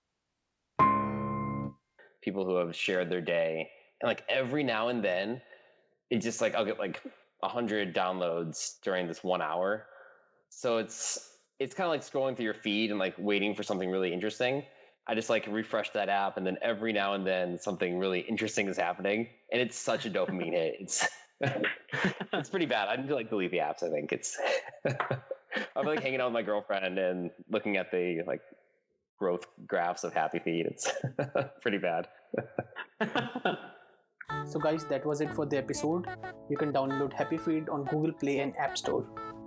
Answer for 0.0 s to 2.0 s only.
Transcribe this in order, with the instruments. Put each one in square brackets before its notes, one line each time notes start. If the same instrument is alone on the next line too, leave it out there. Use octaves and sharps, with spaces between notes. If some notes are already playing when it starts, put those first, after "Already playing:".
[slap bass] C#2 A2 C#3 [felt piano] C6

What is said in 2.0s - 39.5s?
people who have shared their day, and like every now and then, it just like I'll get like a hundred downloads during this one hour. So it's it's kind of like scrolling through your feed and like waiting for something really interesting. I just like refresh that app, and then every now and then something really interesting is happening, and it's such a dopamine hit. It's it's pretty bad. I need to like delete the apps. I think it's. I'm like hanging out with my girlfriend and looking at the like growth graphs of Happy Feed. It's pretty bad. so guys, that was it for the episode. You can download Happy Feed on Google Play and App Store.